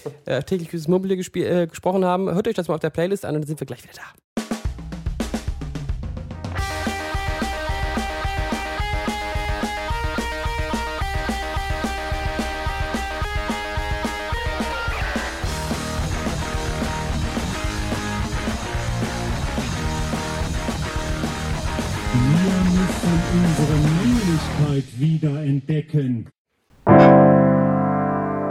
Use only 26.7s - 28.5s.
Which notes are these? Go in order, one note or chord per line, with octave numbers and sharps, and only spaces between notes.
G2 D3 C4 E4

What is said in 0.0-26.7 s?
äh, tägliches Mobile äh, gesprochen haben. Hört euch das mal auf der Playlist an und dann sind wir gleich wieder da. Unsere Männlichkeit wieder entdecken.